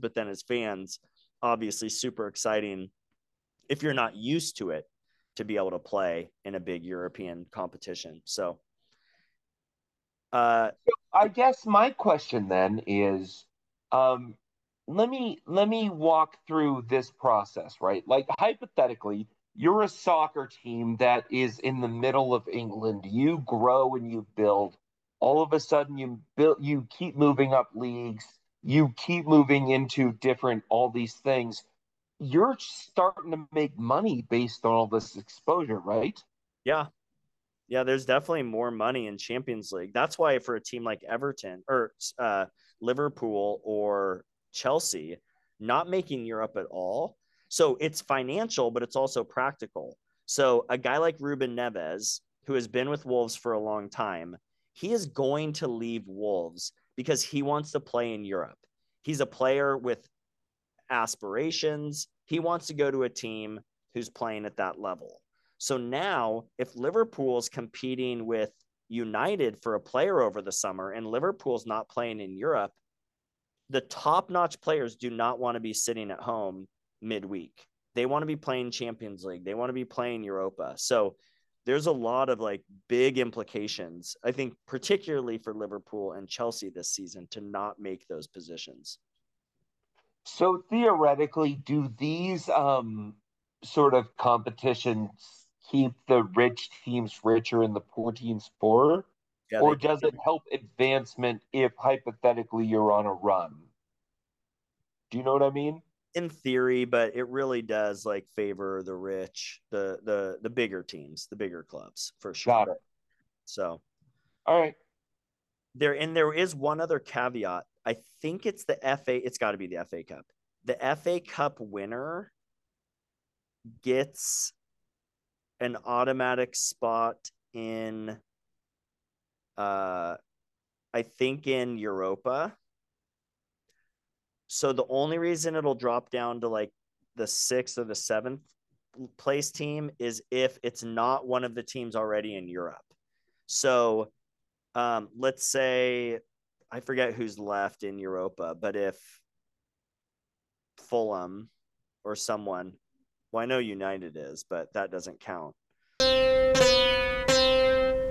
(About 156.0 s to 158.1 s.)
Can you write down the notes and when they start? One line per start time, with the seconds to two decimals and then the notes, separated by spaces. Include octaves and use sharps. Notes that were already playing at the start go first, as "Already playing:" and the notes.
Already playing: C4
156.55 C4
156.60 B3
157.28 C4